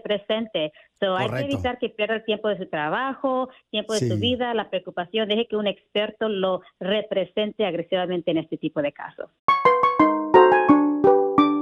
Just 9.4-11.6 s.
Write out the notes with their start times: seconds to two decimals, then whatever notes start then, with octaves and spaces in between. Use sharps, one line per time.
9.48 C#6
9.65 B4 C6
9.83 C#6
10.00 D#4 C6
10.34 F#4 A4 C5 A#5
10.52 G#5
10.69 D4 C#6
11.04 G4 B4
11.38 D4 D6